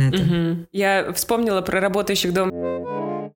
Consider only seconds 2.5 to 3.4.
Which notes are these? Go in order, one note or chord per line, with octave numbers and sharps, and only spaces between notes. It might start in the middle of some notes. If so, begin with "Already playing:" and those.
Already playing: F2
C5
D3 G#3 B4
E4
F4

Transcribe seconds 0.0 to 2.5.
это. Угу. Я вспомнила про работающих дом